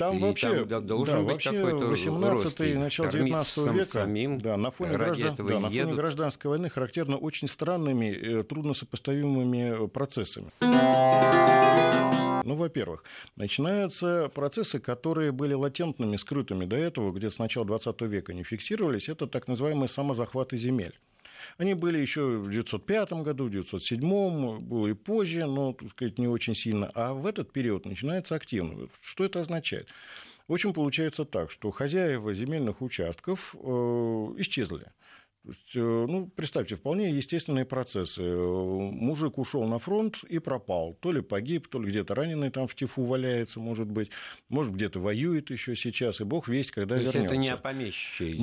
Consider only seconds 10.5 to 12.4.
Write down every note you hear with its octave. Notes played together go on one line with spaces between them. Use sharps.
B3
C3 C4
C3
G#3
G4
C3 F4
C3 G4
G#4
F3
B4
G3 C4
G3 C4